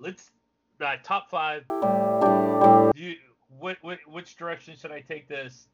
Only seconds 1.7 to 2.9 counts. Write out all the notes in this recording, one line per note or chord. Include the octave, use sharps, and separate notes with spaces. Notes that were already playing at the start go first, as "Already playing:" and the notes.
Already playing: E4 G4 A4
A2 G3
A2 G3 D4 G4
A2 G3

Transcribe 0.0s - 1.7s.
let's uh, top five.